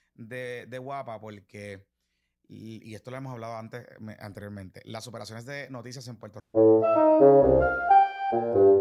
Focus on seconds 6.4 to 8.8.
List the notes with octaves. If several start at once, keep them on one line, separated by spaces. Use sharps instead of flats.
A2
E5
D#4
C#3
C2
F5
G5
A#2
G2